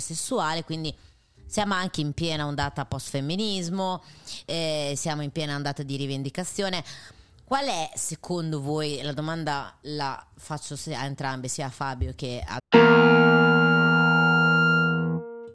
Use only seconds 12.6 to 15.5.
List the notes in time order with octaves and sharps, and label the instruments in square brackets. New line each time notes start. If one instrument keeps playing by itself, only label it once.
[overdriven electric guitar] E2 [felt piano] A#3 [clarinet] F6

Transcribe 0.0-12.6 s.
sessuale quindi siamo anche in piena ondata post-femminismo eh, siamo in piena ondata di rivendicazione Qual è secondo voi, la domanda la faccio a entrambe, sia a Fabio che a